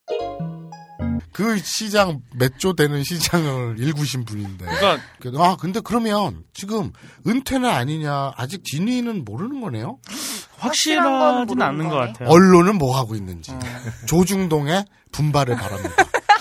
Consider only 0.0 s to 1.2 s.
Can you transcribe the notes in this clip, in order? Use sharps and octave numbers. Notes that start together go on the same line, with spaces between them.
G#4 A#4 B4 D#5 F5
G1 C#5 F5 C6
E3
G#5
F2 C#3 A#3